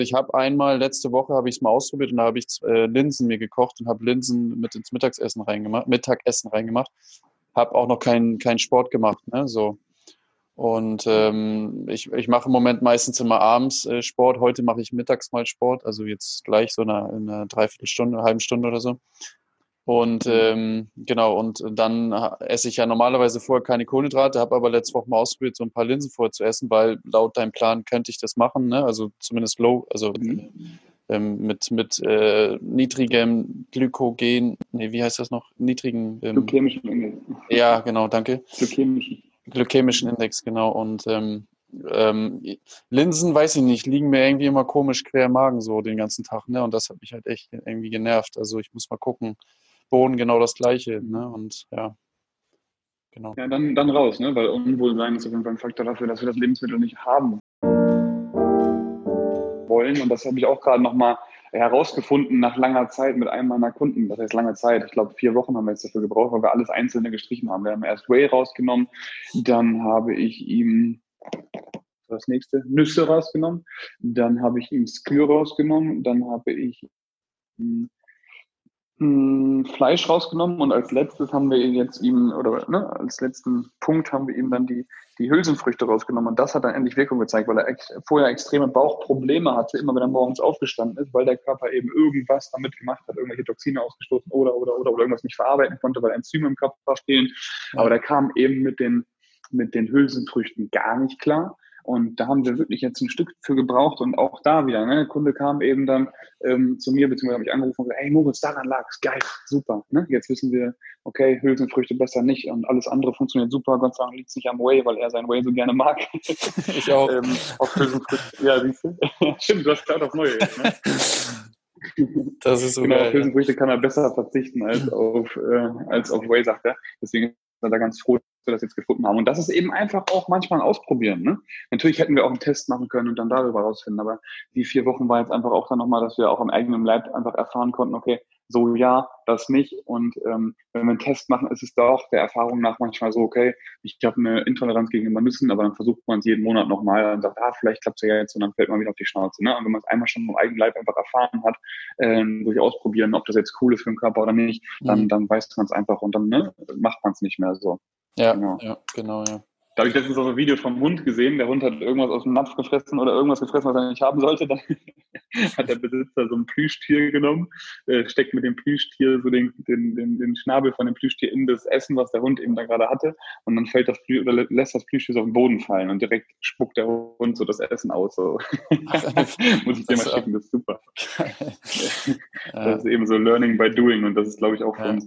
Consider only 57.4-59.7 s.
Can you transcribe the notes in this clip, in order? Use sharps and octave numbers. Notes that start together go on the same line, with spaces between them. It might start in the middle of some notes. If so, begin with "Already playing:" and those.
F3 A#3 D4
G3 A#3 E4 G4
A3 D4 G4